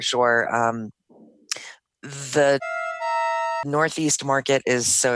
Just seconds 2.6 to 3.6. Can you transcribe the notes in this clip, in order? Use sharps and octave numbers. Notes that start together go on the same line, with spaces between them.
E5 F5
E5 A#5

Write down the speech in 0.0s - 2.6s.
sure. Um, the